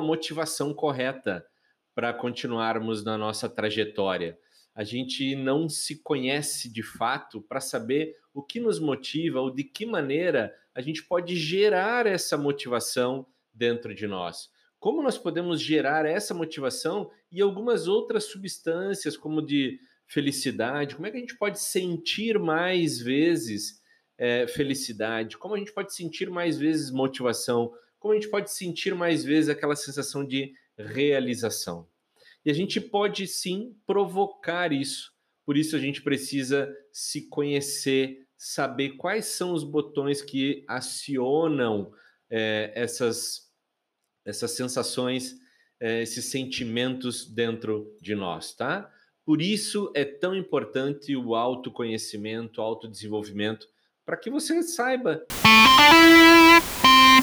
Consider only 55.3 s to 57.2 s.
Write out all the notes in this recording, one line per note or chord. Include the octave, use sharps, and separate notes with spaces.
A3
C4
D4
E4
C4